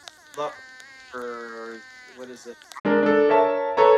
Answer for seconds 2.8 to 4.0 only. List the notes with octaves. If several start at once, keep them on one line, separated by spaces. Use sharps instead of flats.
G#3 D4 A#4
D4 A4
A#4 C#5 E5 A5
A4 B4 C#5 A#5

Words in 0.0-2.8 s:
Look, or what is it?